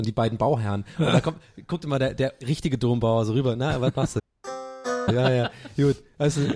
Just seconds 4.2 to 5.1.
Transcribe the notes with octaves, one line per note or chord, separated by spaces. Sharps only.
C4 G4
B3 F4 C#5 D#5 F#5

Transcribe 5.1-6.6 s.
Ja, ja, gut. Also,